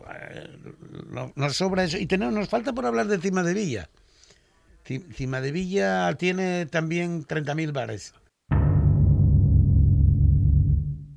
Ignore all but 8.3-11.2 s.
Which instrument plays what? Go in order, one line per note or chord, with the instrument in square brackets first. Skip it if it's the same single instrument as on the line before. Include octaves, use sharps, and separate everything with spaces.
[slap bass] D1 G1 C#2 F#2